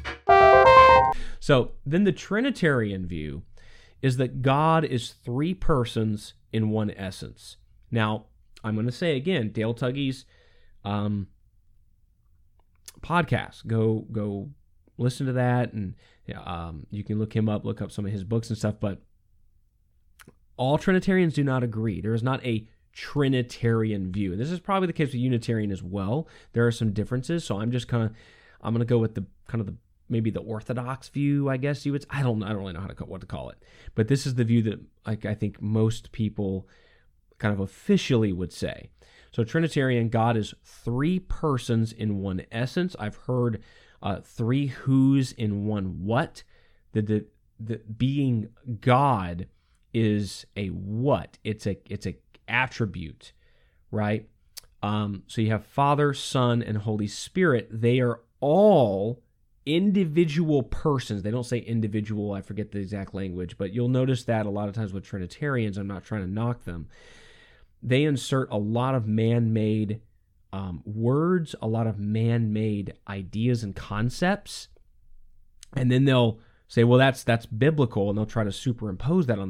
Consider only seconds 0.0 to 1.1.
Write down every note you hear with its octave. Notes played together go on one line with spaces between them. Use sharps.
G4 F5
E5
C5
C5 A#5
C6
A#5
G5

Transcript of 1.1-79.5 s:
So then the Trinitarian view is that God is three persons in one essence. Now, I'm going to say again, Dale Tuggy's um, podcast. Go go listen to that, and um, you can look him up, look up some of his books and stuff. But all Trinitarians do not agree. There is not a Trinitarian view. And this is probably the case with Unitarian as well. There are some differences, so I'm just kind of I'm going to go with the kind of the maybe the orthodox view, I guess you would. I don't. I don't really know how to what to call it, but this is the view that like I think most people kind of officially would say. So Trinitarian God is three persons in one essence. I've heard uh, three who's in one what. The, the the being God is a what. It's a it's a attribute, right? Um, so you have Father, Son, and Holy Spirit. They are all individual persons. They don't say individual, I forget the exact language, but you'll notice that a lot of times with Trinitarians, I'm not trying to knock them, they insert a lot of man made um, words, a lot of man made ideas and concepts, and then they'll say, well, that's that's biblical, and they'll try to superimpose that on